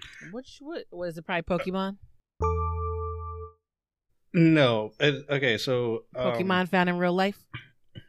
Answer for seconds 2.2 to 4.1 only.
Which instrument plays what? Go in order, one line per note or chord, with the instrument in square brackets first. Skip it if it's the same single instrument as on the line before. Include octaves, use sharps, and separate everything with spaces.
[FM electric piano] E2 A4 D6